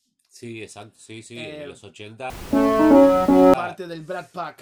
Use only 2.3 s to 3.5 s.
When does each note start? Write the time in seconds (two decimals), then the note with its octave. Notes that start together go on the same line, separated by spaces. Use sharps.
2.53 A3 C#4
2.79 D#4
2.90 F#3 C#4
3.28 F#3 C#4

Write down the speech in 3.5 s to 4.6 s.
parte del Brad Pack.